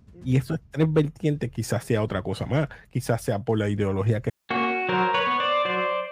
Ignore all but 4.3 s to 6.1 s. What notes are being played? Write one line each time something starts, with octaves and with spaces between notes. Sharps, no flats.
A#3 C#4 F#4
F#3 A#4 C5
B4 C#5
B3
C5 D5
F#3 C5 D5